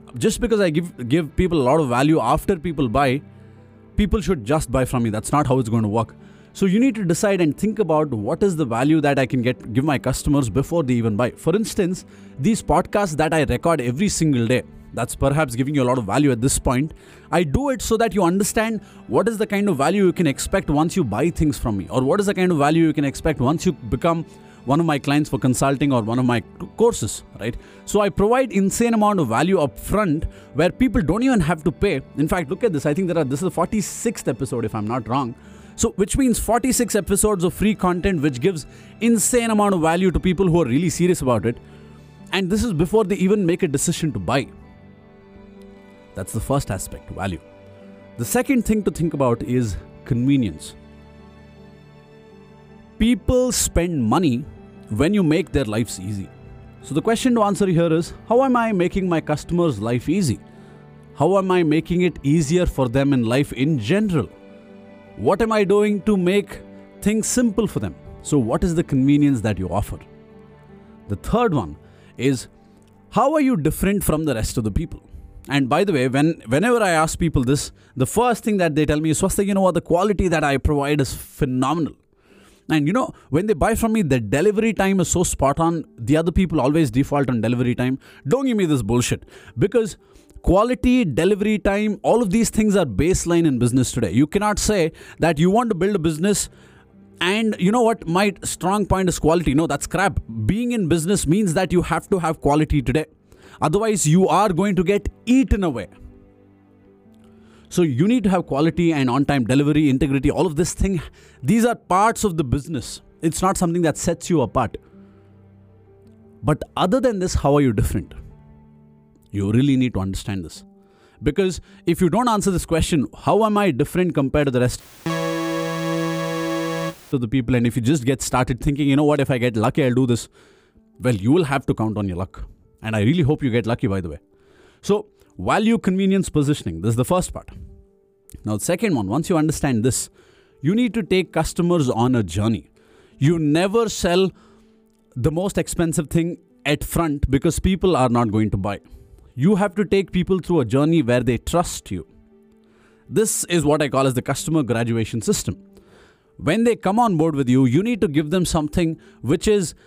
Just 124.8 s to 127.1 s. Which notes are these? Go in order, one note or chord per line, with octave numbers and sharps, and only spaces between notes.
E3 C#5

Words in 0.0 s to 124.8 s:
just because I give give people a lot of value after people buy, people should just buy from me. That's not how it's going to work. So you need to decide and think about what is the value that I can get give my customers before they even buy. For instance, these podcasts that I record every single day, that's perhaps giving you a lot of value at this point. I do it so that you understand what is the kind of value you can expect once you buy things from me, or what is the kind of value you can expect once you become one of my clients for consulting or one of my courses right so i provide insane amount of value up front where people don't even have to pay in fact look at this i think there are this is the 46th episode if i'm not wrong so which means 46 episodes of free content which gives insane amount of value to people who are really serious about it and this is before they even make a decision to buy that's the first aspect value the second thing to think about is convenience people spend money when you make their lives easy. So, the question to answer here is how am I making my customers' life easy? How am I making it easier for them in life in general? What am I doing to make things simple for them? So, what is the convenience that you offer? The third one is how are you different from the rest of the people? And by the way, when whenever I ask people this, the first thing that they tell me is, Swastik, you know what, the quality that I provide is phenomenal. And you know, when they buy from me, the delivery time is so spot on. The other people always default on delivery time. Don't give me this bullshit. Because quality, delivery time, all of these things are baseline in business today. You cannot say that you want to build a business and you know what? My strong point is quality. No, that's crap. Being in business means that you have to have quality today. Otherwise, you are going to get eaten away. So you need to have quality and on-time delivery, integrity, all of this thing. These are parts of the business. It's not something that sets you apart. But other than this, how are you different? You really need to understand this. Because if you don't answer this question, how am I different compared to the rest